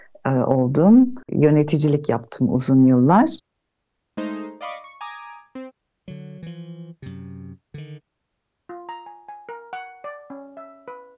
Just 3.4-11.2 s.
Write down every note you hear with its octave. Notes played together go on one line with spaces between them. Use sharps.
G#3 A3 D#4 C5
D5 D#5 F5 B5 C#6 D6
C#6
G#5 A#5 D6 D#6
C4
D3 F#3
E3 F3
F#2 C3
D3 D#3
F4
A#5
G#5
G#5
A#4
F#5
D5
C#4
E5
B4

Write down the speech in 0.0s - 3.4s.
e, oldum. Yöneticilik yaptım uzun yıllar.